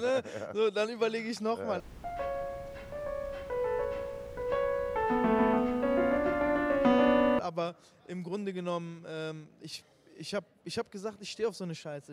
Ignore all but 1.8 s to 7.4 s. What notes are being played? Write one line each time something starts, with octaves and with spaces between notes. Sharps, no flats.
F5
C#5
D5
C#5
B4
A4
C#5
B4
C#5
A4
B3
A3
B3
B3
C#4
F4
D4
F4
D4
D4
C#4
B3
D4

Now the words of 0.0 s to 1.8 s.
Ne? So, dann überlege ich nochmal.